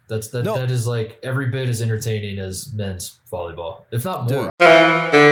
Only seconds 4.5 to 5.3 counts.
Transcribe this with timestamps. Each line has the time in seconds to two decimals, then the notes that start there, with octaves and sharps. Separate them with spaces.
4.61 F3
4.66 E3
5.13 D3